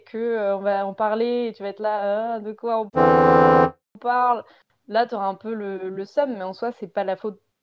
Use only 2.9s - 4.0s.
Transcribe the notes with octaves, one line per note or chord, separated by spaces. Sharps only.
E2 D3 E3 C4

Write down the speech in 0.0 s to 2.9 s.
que euh, on va en parler et tu vas être là ah, de quoi on